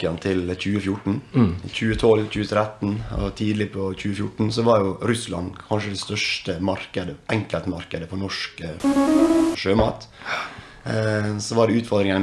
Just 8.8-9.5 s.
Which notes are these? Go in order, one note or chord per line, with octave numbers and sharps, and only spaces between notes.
C#4
C#4
D#4
E4
E4